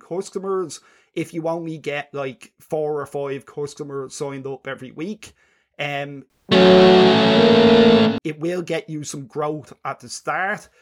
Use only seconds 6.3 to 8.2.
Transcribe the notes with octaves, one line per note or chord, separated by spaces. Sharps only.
F#3 A3 C#4
A#3